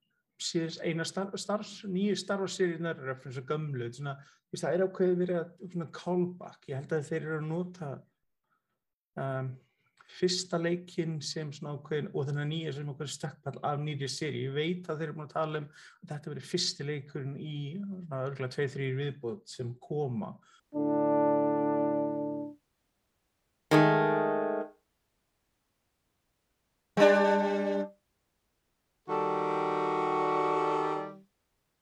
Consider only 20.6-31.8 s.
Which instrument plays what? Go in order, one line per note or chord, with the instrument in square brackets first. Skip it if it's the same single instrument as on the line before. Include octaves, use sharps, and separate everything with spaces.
[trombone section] A2 D3 D4
[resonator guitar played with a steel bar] D#3 G#3 A3
[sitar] G3 D4
[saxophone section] D#3 G3 [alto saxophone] F#4 [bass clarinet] A4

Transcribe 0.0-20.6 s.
eina star, stars, nýju Star Wars seríunar referensar gömlu er svona, það er ákveðið verið að callback, ég held að þeir eru að nota um, fyrsta leikinn sem svona ákveðin og þennan nýja sem ákveðin stökkpall af nýri séri, ég veit að þeir eru búin að tala um að þetta verið fyrsti leikurinn í örgulega 2-3 viðbót sem koma